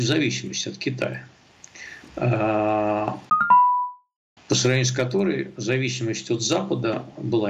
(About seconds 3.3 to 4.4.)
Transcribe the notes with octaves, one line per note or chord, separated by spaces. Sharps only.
D#6
F6
B5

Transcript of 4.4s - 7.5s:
по сравнению с которой зависимость от Запада была